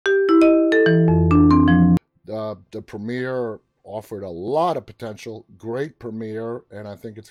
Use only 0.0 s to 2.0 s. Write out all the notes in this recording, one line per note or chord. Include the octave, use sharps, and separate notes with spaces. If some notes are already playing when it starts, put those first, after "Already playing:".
G4
E4
D#5
A4
E3
F2
D4
C4
F3